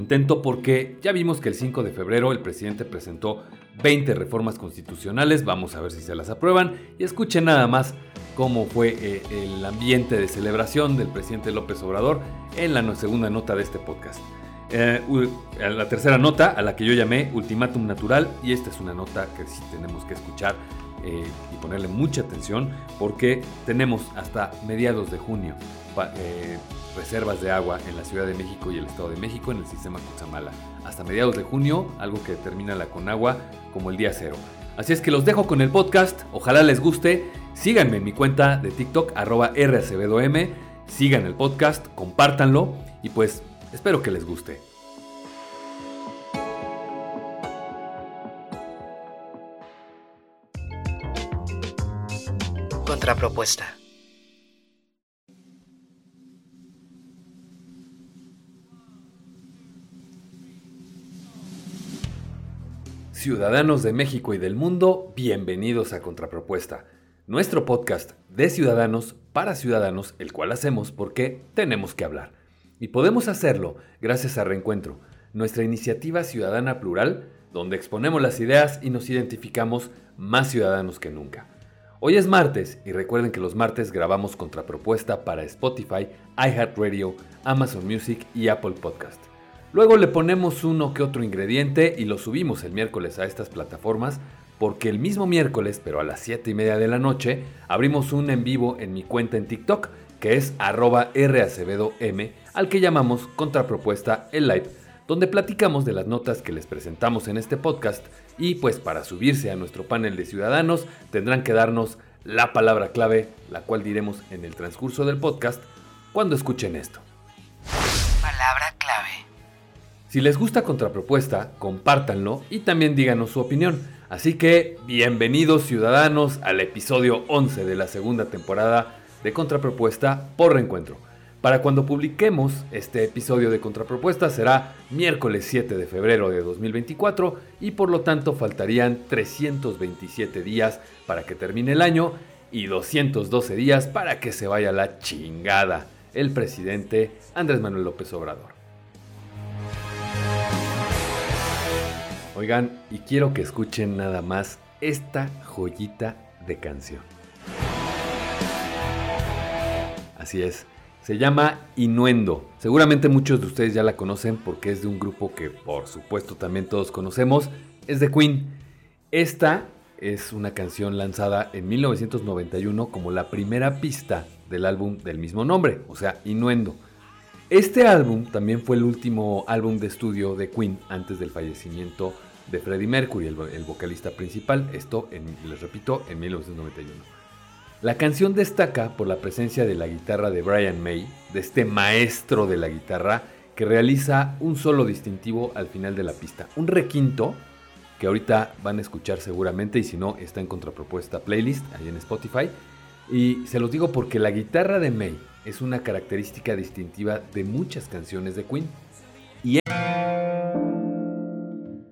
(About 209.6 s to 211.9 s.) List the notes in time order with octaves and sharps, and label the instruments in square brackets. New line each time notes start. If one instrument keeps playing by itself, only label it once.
[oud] E3 F3
[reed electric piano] A3 D4 E4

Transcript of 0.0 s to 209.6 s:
intento, porque ya vimos que el 5 de febrero el presidente presentó 20 reformas constitucionales, vamos a ver si se las aprueban y escuchen nada más cómo fue eh, el ambiente de celebración del presidente López Obrador en la segunda nota de este podcast. Eh, la tercera nota a la que yo llamé Ultimátum Natural y esta es una nota que sí tenemos que escuchar eh, y ponerle mucha atención porque tenemos hasta mediados de junio eh, reservas de agua en la Ciudad de México y el Estado de México en el sistema Cutzamala. Hasta mediados de junio, algo que determina la Conagua como el día cero. Así es que los dejo con el podcast, ojalá les guste. Síganme en mi cuenta de TikTok, arroba RACBDOM. Sigan el podcast, compártanlo y pues espero que les guste. Contrapropuesta. Ciudadanos de México y del mundo, bienvenidos a Contrapropuesta, nuestro podcast de ciudadanos para ciudadanos, el cual hacemos porque tenemos que hablar. Y podemos hacerlo gracias a Reencuentro, nuestra iniciativa ciudadana plural, donde exponemos las ideas y nos identificamos más ciudadanos que nunca. Hoy es martes y recuerden que los martes grabamos Contrapropuesta para Spotify, iHeartRadio, Amazon Music y Apple Podcast. Luego le ponemos uno que otro ingrediente y lo subimos el miércoles a estas plataformas porque el mismo miércoles, pero a las 7 y media de la noche, abrimos un en vivo en mi cuenta en TikTok que es arroba M, al que llamamos Contrapropuesta el Live, donde platicamos de las notas que les presentamos en este podcast y pues para subirse a nuestro panel de ciudadanos tendrán que darnos la palabra clave, la cual diremos en el transcurso del podcast cuando escuchen esto. Palabra. Si les gusta Contrapropuesta, compártanlo y también díganos su opinión. Así que bienvenidos ciudadanos al episodio 11 de la segunda temporada de Contrapropuesta por Reencuentro. Para cuando publiquemos este episodio de Contrapropuesta será miércoles 7 de febrero de 2024 y por lo tanto faltarían 327 días para que termine el año y 212 días para que se vaya la chingada el presidente Andrés Manuel López Obrador. Oigan, y quiero que escuchen nada más esta joyita de canción. Así es, se llama Inuendo. Seguramente muchos de ustedes ya la conocen porque es de un grupo que por supuesto también todos conocemos, es de Queen. Esta es una canción lanzada en 1991 como la primera pista del álbum del mismo nombre, o sea, Inuendo. Este álbum también fue el último álbum de estudio de Queen antes del fallecimiento de Freddie Mercury, el, vocalista principal, esto, les repito, en 1991. La canción destaca por la presencia de la guitarra de Brian May, de este maestro de la guitarra, que realiza un solo distintivo al final de la pista, un requinto que ahorita van a escuchar seguramente y si no está en contrapropuesta playlist ahí en Spotify. Y se los digo porque la guitarra de May es una característica distintiva de muchas canciones de Queen. Y